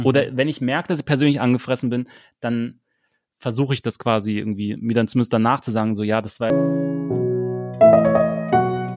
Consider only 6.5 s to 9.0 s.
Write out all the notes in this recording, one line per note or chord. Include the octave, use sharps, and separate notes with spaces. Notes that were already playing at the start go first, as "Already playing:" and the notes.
Already playing: C#3 E3 C#5
B2 F#3
A2 E3 E5
D#5
C#5
D#5
B2 F#3 F#4 F#5